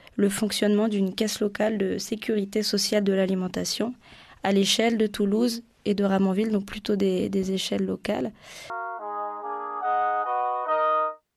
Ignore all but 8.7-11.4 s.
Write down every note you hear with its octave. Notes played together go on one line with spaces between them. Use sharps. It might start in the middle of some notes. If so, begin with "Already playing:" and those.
Already playing: F#4 A#4 F5
G#3 D#4 G#4
A#3 D4 G#4
D#4 G#4 D#5 F#5
F#4 B4 D#5 F#5
D#4 A#4 D#5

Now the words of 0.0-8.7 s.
fonctionnement d'une caisse locale de sécurité sociale de l'alimentation à l'échelle de Toulouse et de Ramonville, donc plutôt des, échelles locales.